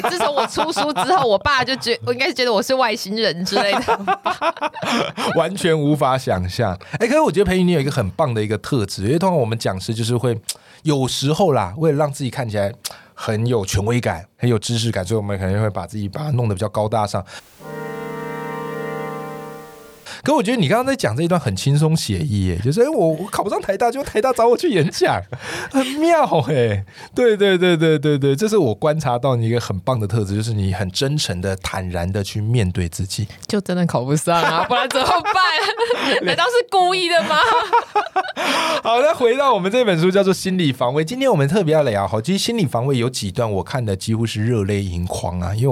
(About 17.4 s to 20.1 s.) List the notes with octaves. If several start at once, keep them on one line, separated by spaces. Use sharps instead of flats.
D#3 G3 A3 C4 D4 A#4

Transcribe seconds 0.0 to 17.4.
自从我出书之后，我爸就觉，我应该是觉得我是外星人之类的，完全无法想象。哎，可是我觉得培育你有一个很棒的一个特质，因为通常我们讲师就是会有时候啦，为了让自己看起来。很有权威感，很有知识感，所以我们可能会把自己把它弄得比较高大上。